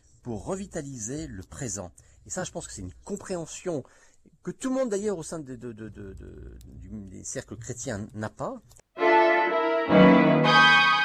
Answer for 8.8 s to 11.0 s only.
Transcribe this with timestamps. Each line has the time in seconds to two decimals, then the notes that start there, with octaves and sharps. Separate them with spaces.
8.99 D4 F4 A4 E5
9.47 E4 A#4
9.89 D#3 F#3 A#3 C#4 E4 B4
10.44 G#5 B5 C#6 D#6 G6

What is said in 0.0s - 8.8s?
pour revitaliser le présent. Et ça, je pense que c'est une compréhension que tout le monde d'ailleurs au sein de, de, de, des cercles chrétiens n'a pas.